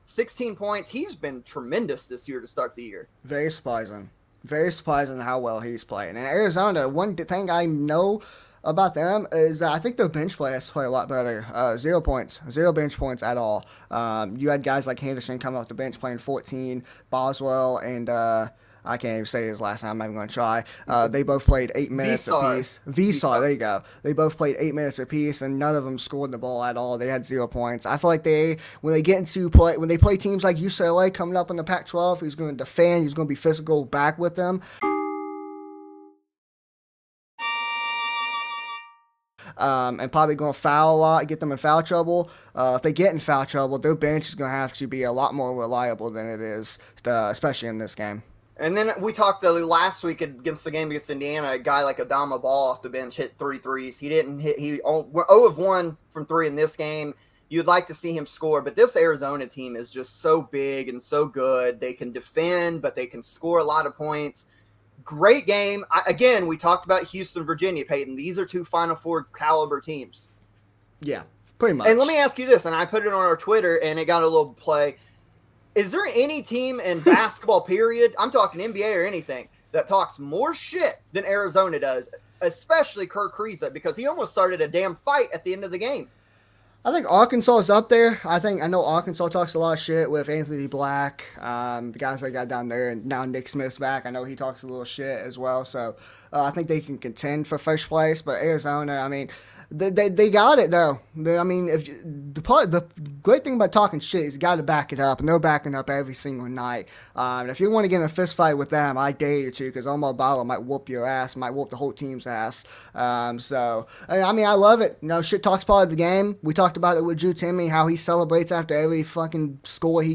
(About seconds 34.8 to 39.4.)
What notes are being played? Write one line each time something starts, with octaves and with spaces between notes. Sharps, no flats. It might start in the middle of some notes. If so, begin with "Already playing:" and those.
D#4 G4 G#5 D6 D#6 C7
A#5 D6